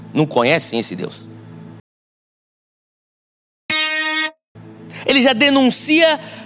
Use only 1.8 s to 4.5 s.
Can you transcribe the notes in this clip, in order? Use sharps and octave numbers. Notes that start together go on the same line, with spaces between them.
D#4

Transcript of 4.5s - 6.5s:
Ele já denuncia